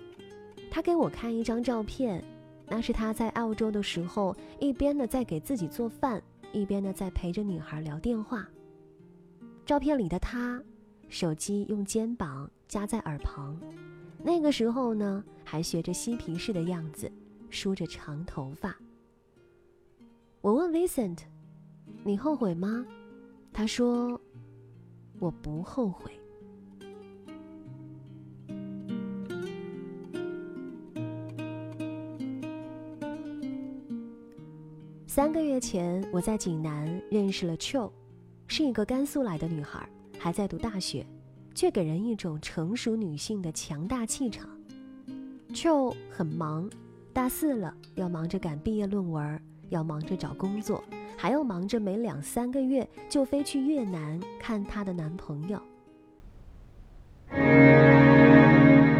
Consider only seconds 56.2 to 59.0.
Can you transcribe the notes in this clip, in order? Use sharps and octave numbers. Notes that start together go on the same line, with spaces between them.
D#2 C#3 C#4 D#4